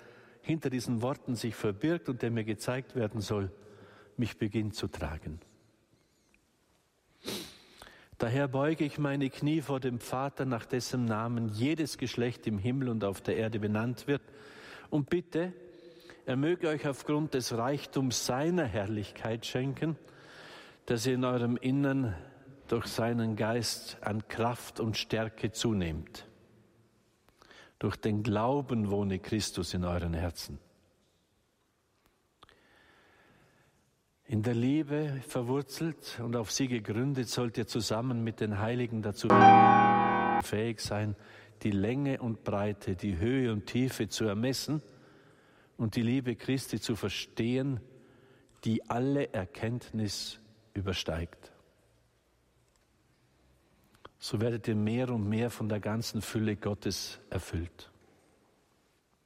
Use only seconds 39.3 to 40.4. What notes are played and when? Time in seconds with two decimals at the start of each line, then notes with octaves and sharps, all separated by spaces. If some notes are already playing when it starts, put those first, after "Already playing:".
Already playing: A#2 G3 B3 D#4 C#6 D#6
39.41 G5